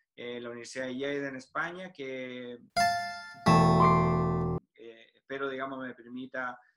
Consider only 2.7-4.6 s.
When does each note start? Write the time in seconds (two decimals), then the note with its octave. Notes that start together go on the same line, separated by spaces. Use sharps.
2.77 F5 A5
3.46 E1 A3 E7
3.80 C6 D6 C7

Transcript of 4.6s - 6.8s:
eh, espero, digamos, me permita